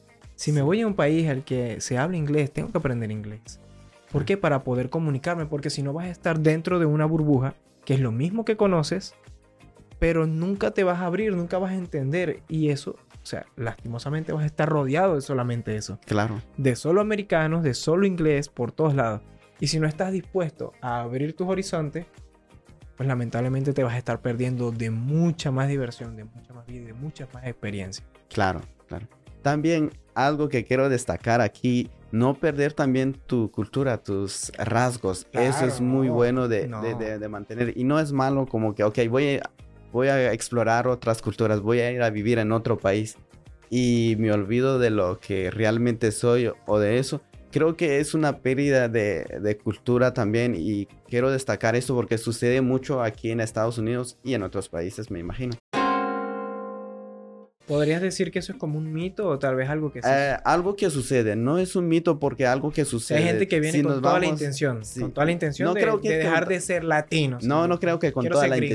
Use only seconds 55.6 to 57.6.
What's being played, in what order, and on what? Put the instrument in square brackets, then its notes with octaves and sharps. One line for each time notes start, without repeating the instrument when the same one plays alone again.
[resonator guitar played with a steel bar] G#3 A#3 C4 C#4 F#4 C5